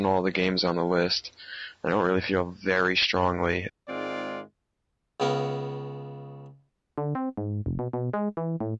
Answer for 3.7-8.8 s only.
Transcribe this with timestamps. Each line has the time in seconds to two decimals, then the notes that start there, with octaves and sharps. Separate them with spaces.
3.89 G#2 D#3 G#3 C4 F4 D5
5.20 C#2 C#3 B3 A#4
6.98 D3
7.15 C4
7.37 G#2
7.66 F1
7.79 B2
7.93 B2
8.14 G#3
8.37 E3
8.60 A2